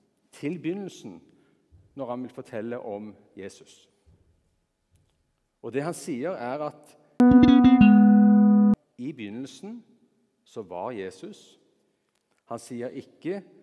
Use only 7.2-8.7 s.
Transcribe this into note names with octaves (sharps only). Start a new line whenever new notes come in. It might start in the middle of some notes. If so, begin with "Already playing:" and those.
Already playing: B3
C4
D4
C#4
C4
G#3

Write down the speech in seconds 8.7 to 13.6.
i begynnelsen så var Jesus. Han sier ikke